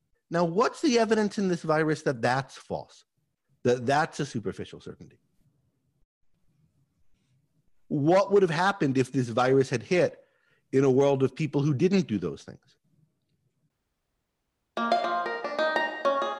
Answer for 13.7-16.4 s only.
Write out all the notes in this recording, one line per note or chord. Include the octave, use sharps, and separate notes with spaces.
A#3
F5
F3
A#4
D4
D#4
A#5
C#4
G#4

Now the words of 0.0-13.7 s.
Now, what's the evidence in this virus that that's false? That that's a superficial certainty. What would have happened if this virus had hit in a world of people who didn't do those things?